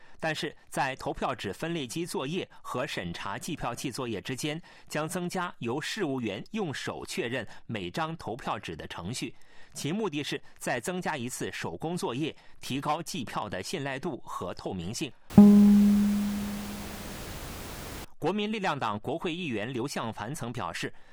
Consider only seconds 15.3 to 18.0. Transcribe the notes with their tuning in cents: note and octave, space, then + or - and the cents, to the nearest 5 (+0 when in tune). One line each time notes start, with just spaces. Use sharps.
G#3 -25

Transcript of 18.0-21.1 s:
国民力量党国会议员刘向凡曾表示，